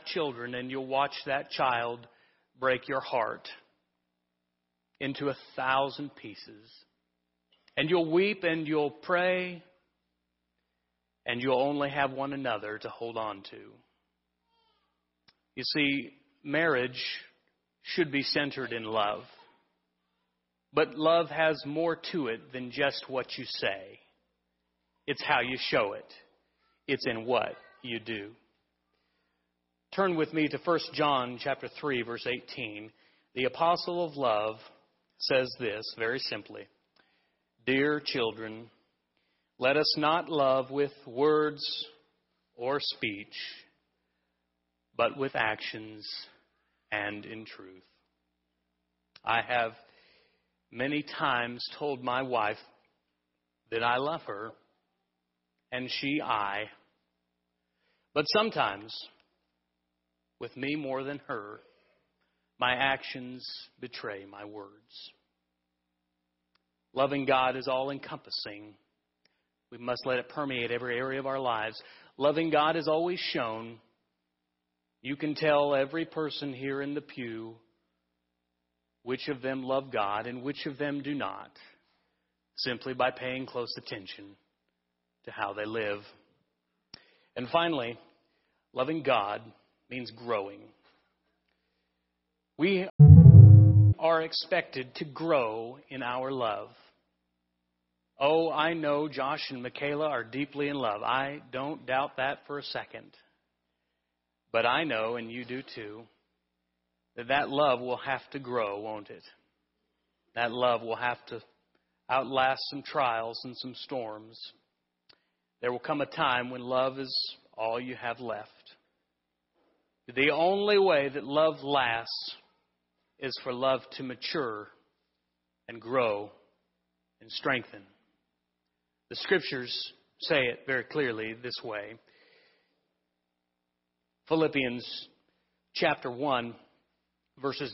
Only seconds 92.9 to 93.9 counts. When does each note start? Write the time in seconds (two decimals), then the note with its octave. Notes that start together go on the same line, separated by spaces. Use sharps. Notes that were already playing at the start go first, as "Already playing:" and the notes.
92.99 D3
93.08 F#2
93.16 E3
93.24 C3
93.32 G#2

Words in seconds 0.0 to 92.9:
children and you'll watch that child break your heart into a thousand pieces. And you'll weep and you'll pray, and you'll only have one another to hold on to. You see, marriage should be centered in love. But love has more to it than just what you say. It's how you show it. It's in what you do. Turn with me to 1 John chapter 3 verse 18. The apostle of love says this very simply. Dear children, let us not love with words or speech, but with actions and in truth. I have many times told my wife that I love her, and she I. But sometimes, with me more than her, my actions betray my words. Loving God is all encompassing. We must let it permeate every area of our lives. Loving God is always shown. You can tell every person here in the pew which of them love God and which of them do not simply by paying close attention to how they live. And finally, loving God means growing. We